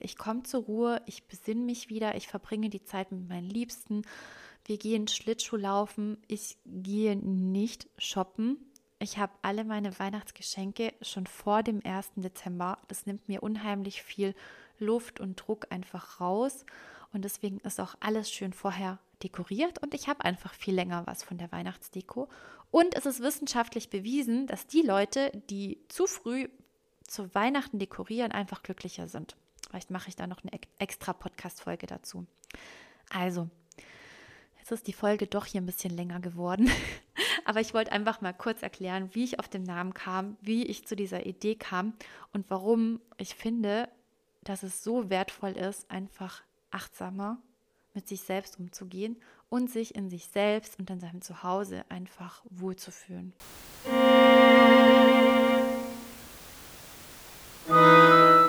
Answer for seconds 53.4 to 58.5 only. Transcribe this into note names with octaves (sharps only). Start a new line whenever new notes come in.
A#3 C4
E3 D#4 B4 D#6
E6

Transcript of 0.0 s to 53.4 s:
Ich komme zur Ruhe, ich besinne mich wieder, ich verbringe die Zeit mit meinen Liebsten. Wir gehen Schlittschuh laufen. Ich gehe nicht shoppen. Ich habe alle meine Weihnachtsgeschenke schon vor dem 1. Dezember. Das nimmt mir unheimlich viel Luft und Druck einfach raus. Und deswegen ist auch alles schön vorher dekoriert und ich habe einfach viel länger was von der Weihnachtsdeko. Und es ist wissenschaftlich bewiesen, dass die Leute, die zu früh zu Weihnachten dekorieren, einfach glücklicher sind. Vielleicht mache ich da noch eine extra Podcast-Folge dazu. Also, jetzt ist die Folge doch hier ein bisschen länger geworden. Aber ich wollte einfach mal kurz erklären, wie ich auf den Namen kam, wie ich zu dieser Idee kam und warum ich finde, dass es so wertvoll ist, einfach achtsamer mit sich selbst umzugehen und sich in sich selbst und in seinem Zuhause einfach wohlzufühlen.